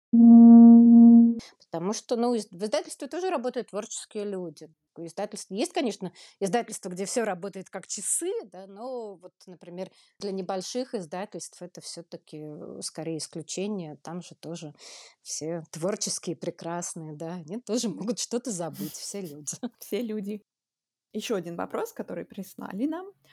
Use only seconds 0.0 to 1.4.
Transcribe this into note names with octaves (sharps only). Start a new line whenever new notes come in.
A#3
A#3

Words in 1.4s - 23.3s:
Потому что ну, в издательстве тоже работают творческие люди. Издательство. Есть, конечно, издательство, где все работает как часы, да, но вот, например, для небольших издательств это все-таки э, скорее исключение. Там же тоже все творческие, прекрасные, да, они тоже могут что-то забыть, все люди. Все люди. Еще один вопрос, который прислали нам.